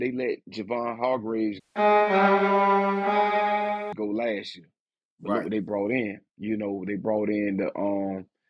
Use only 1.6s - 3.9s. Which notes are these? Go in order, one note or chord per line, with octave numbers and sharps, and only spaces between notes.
G#3
G3
G3
G#3